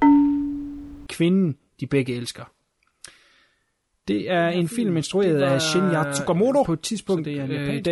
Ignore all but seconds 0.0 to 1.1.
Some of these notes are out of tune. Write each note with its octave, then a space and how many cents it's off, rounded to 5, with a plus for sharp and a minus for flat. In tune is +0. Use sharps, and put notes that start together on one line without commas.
D4 -45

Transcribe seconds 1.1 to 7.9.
kvinden, de begge elsker. Det er en film instrueret af Shinya Tsukamoto på et tidspunkt, det er øh, der